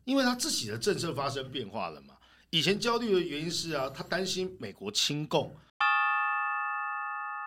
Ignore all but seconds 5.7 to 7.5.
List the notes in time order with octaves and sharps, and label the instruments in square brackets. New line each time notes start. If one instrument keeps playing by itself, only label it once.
[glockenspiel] G#5 C#6 D#6 F6 A6 E7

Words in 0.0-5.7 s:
因为他自己的政策发生变化了嘛。以前焦虑的原因是啊，他担心美国亲共